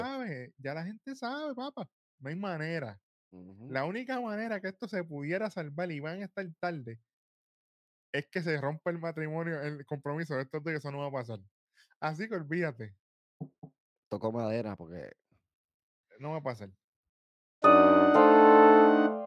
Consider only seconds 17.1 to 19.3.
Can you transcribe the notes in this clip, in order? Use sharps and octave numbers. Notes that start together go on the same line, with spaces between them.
F#2 D4 D#4 D5 F#5 D#6
A3 A4 C5 F5 G5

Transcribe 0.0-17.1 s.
sabe, ya la gente sabe, papá. No hay manera. La única manera que esto se pudiera salvar y van a estar tarde es que se rompa el matrimonio, el compromiso de estos dos, y eso no va a pasar. Así que olvídate, tocó madera porque no va a pasar.